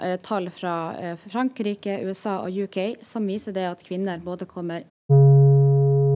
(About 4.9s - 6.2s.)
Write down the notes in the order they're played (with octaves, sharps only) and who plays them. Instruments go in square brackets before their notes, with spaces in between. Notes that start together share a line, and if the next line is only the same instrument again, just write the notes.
[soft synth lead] C#3